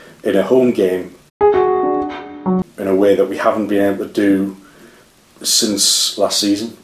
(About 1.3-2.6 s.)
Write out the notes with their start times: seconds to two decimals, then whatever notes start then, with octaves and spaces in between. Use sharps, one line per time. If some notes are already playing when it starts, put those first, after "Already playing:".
1.41 G#4
1.54 F#4
1.83 D4
2.46 F#3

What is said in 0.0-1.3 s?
in a home game